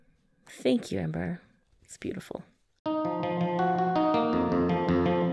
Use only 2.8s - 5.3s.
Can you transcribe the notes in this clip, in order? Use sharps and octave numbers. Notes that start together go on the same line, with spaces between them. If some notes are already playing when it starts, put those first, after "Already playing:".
D#4
F3
F3
F3
F#4
F#4
D#4
A#3
F2
F2
F3
F2
F3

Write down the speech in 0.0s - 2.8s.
Thank you, Amber. It's beautiful.